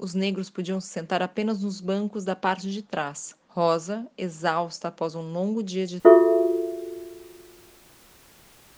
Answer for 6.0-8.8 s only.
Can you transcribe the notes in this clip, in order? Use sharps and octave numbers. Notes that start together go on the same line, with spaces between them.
F4 F#4 G#4 A4 E5 C#6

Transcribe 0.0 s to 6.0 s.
os negros podiam se sentar apenas nos bancos da parte de trás. Rosa, exausta após um longo dia de